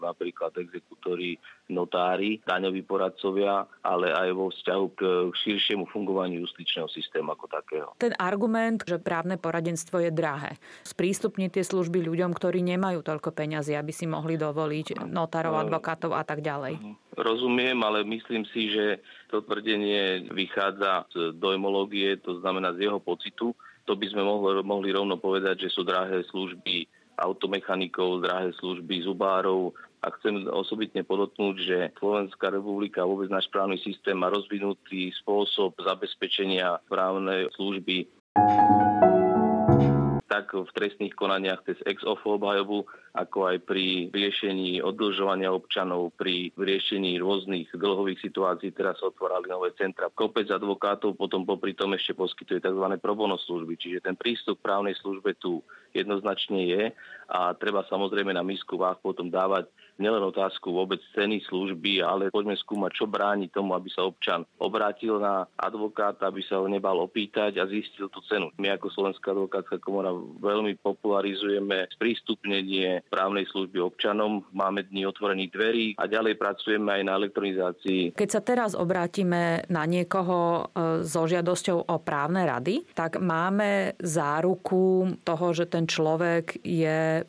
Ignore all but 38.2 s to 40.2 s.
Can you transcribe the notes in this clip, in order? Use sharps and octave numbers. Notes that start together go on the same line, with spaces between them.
G#2 G#5
G#5
G#2
F#5
F#3 E5
A3
C#2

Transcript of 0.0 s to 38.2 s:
napríklad exekútory, notári, daňoví poradcovia, ale aj vo vzťahu k širšiemu fungovaniu justičného systému ako takého. Ten argument, že právne poradenstvo je drahé, sprístupniť tie služby ľuďom, ktorí nemajú toľko peňazí, aby si mohli dovoliť notárov, advokátov a tak ďalej. Rozumiem, ale myslím si, že to tvrdenie vychádza z dojmológie, to znamená z jeho pocitu, to by sme mohli, mohli rovno povedať, že sú drahé služby automechanikov, drahé služby zubárov, a chcem osobitne podotknúť, že Slovenská republika vôbec náš právny systém má rozvinutý spôsob zabezpečenia právnej služby